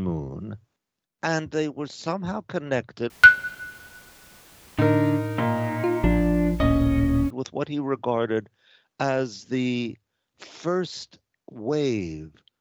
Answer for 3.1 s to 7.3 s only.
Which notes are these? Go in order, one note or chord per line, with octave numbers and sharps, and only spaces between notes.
F#6
A2 D3 D#4 A#4
A#2 D#4
F4
A1 F3 D4
D1 A#2 C#4 D#5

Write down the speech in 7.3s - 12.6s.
with what he regarded as the first wave